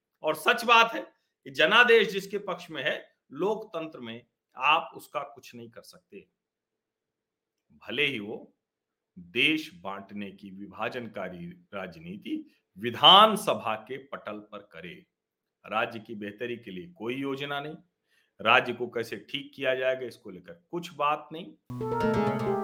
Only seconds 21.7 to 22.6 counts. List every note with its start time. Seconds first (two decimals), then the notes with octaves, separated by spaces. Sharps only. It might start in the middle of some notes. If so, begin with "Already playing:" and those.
Already playing: B2
21.81 A4
21.92 A#4
22.00 D#3 A3 A4
22.14 D3 G#3 G#4
22.27 C#3
22.39 C3
22.47 G4